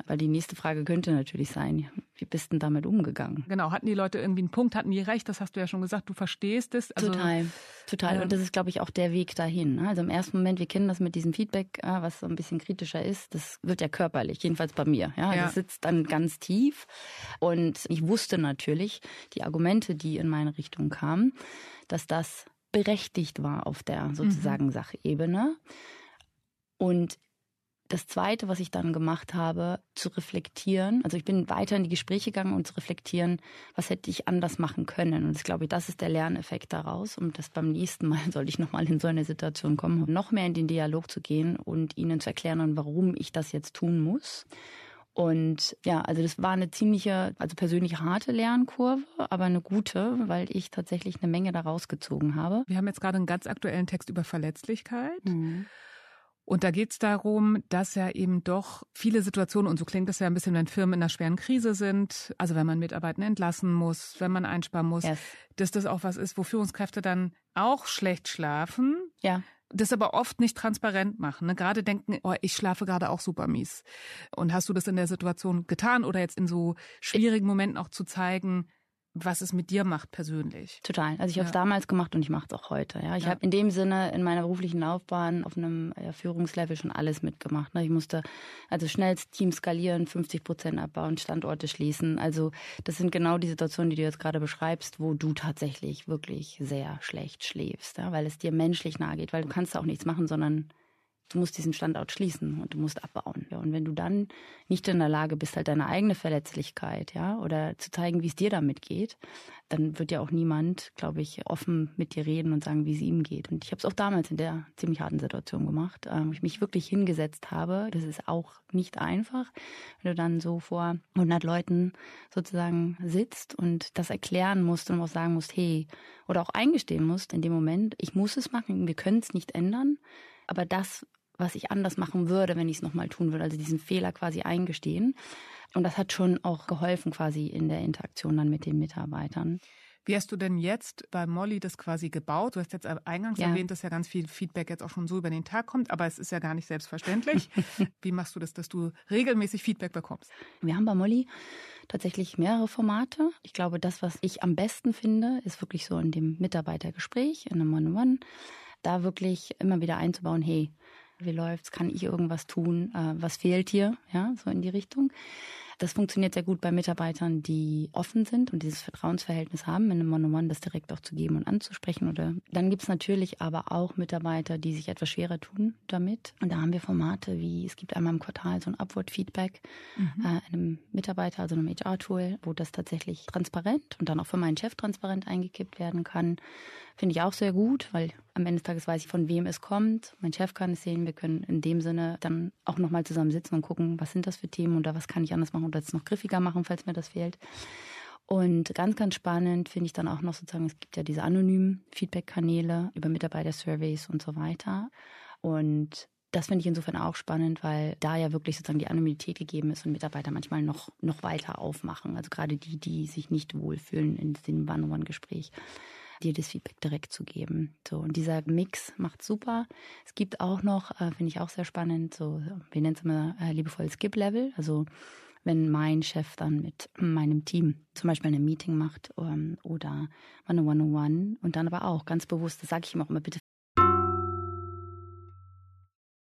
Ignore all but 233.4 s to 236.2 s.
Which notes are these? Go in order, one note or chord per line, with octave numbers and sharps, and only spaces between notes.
F#2 G3 F4 F#4 E6